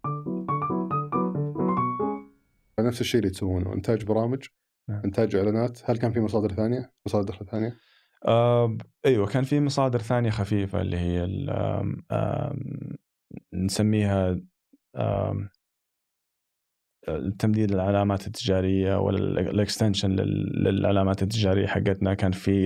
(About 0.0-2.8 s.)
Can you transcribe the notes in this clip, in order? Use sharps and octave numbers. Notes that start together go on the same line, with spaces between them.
D3 D6
F#3 B3 E4
D3 C#6
D6
F#3 B3 E4
D3 D#6
F#3 B3 E4 D6
D3
F#3 B3 E4
C6
B2 C#6
G#3 C#4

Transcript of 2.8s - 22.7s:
على نفس الشيء اللي تسوونه. إنتاج برامج نعم. إنتاج إعلانات. هل كان في مصادر ثانية؟ مصادر ثانية؟ آه أيوه كان في مصادر ثانية خفيفة اللي هي آم، نسميها آم، تمديد العلامات التجارية ولا الاكستنشن للعلامات التجارية حقتنا. كان في